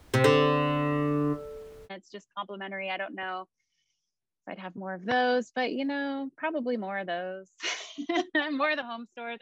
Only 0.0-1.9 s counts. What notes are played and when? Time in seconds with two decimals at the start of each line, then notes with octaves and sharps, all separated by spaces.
0.14 C3
0.24 D3